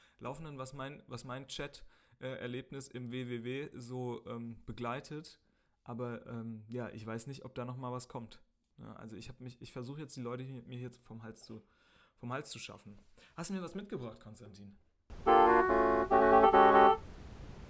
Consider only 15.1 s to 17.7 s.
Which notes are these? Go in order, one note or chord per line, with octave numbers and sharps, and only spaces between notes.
A#3 D4 F4 G4 A4
F#4
A3 C#4 F4
A3 C#4 F#4 G4
F#4
G4
G4 A4
G#3 C#4 F#4 G4 A4
G4 A4